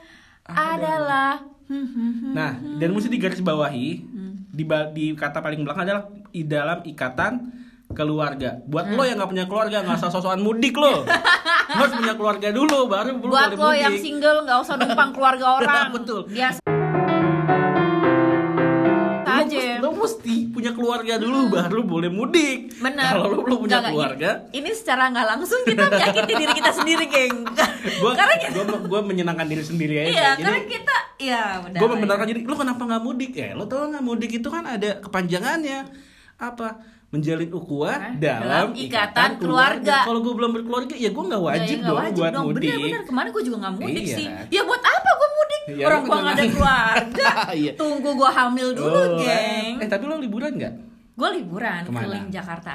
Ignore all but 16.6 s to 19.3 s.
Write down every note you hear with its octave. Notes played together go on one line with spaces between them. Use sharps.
D#2 G#4
F#4
D3 F#3 F4
E4
D#2 F4
D3 F#3 F#4
E2 F4
C3 E3
E2
C3 E3
C2 F4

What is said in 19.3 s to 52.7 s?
Lo aja. mesti- Lo mesti punya keluarga dulu baru boleh mudik. Benar. Kalau lo belum punya nggak, keluarga, Ini, ini secara nggak langsung kita menyakiti diri kita sendiri, geng. gue karena kita, gue menyenangkan diri sendiri aja. iya, Jadi karena kita, ya udah. gue lah ya. membenarkan diri. Lo kenapa nggak mudik? Ya, lo tau nggak mudik itu kan ada kepanjangannya apa? Menjalin ukhuwah dalam dalam, ikatan keluarga. Kalau gue belum berkeluarga, ya gue nggak wajib Ya, nggak dong buat dong. mudik. Bener-bener kemarin gue juga nggak mudik Iya. sih. Ya buat apa gue mudik? Ya, Orang gue nggak ada keluarga. Iya. Tunggu gue hamil dulu, Oh, geng. Eh tapi lo liburan nggak? Gue liburan Ke mana? keliling Jakarta